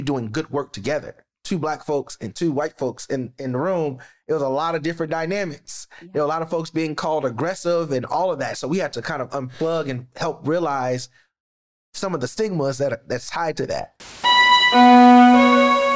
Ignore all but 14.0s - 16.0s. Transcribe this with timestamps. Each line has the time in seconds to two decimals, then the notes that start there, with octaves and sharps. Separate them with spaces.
14.24 B5
14.72 B3
15.37 C#5